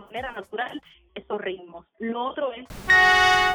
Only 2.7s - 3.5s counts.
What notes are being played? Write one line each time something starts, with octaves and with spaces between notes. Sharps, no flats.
F#4 G#4 F#5 A#6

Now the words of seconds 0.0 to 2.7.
manera natural esos ritmos. Lo otro es